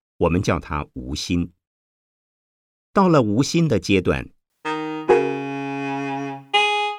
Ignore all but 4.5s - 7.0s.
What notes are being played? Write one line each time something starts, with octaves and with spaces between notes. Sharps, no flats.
D#3
C#3 F#4 G#4 A#4
G#4